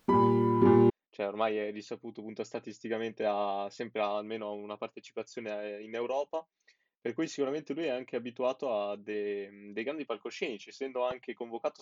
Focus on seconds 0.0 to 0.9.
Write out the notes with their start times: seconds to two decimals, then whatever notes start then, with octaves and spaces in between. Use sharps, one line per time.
0.08 A#2 G3 B5
0.62 A#2 G3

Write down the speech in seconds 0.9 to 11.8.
cioè ormai è risaputo, punta statisticamente a sempre a almeno una partecipazione in Europa, per cui sicuramente lui è anche abituato a de- dei grandi palcoscenici, essendo anche convocato